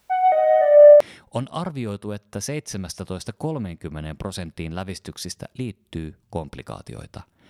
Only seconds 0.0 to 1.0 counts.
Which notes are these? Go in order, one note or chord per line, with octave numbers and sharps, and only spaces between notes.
F#5
F#5
D#5
D5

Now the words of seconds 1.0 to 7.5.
On arvioitu, että 17-30 prosenttiin lävistyksistä liittyy komplikaatioita–